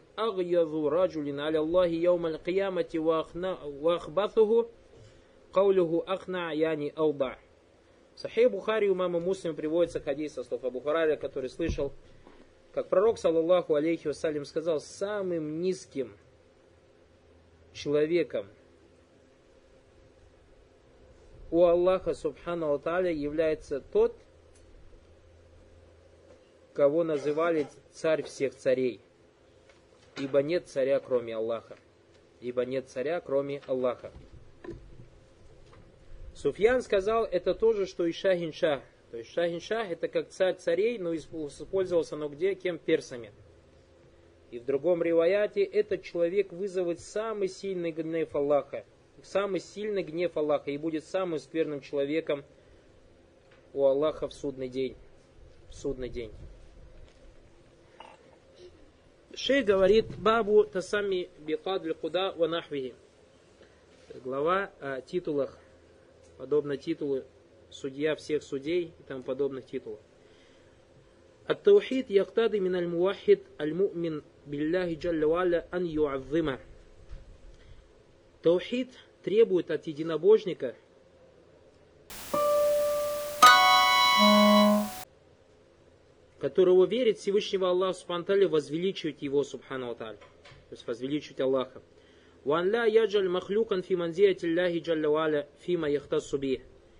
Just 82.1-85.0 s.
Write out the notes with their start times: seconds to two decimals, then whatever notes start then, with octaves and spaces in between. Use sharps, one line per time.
82.34 D5
83.42 F#5 B5 C#6 D#6 F#6
84.18 G#3